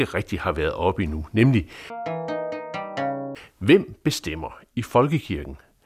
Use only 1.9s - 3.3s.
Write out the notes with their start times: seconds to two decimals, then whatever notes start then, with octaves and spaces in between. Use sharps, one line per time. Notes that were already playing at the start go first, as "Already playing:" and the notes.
Already playing: A#3
2.06 E3
2.28 D#4
2.52 D#4
2.74 G3
2.97 C#3